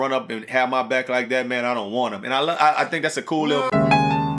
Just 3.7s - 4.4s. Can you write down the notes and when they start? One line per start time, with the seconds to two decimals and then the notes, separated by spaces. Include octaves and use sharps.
3.72 D#2 C#3 G#3 E5
3.91 G#5
4.11 A5